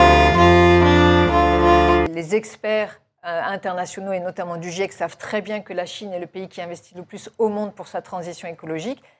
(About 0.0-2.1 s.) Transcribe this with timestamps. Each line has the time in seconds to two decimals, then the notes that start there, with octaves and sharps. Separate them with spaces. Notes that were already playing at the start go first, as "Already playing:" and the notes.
Already playing: D2 C3 F3 F4
0.37 F2 F3 F4
0.84 D4
1.32 D2 D3 F3 F4
1.63 F4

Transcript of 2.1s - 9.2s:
les experts internationaux et notamment du GIEC savent très bien que la Chine est le pays qui investit le plus au monde pour sa transition écologique.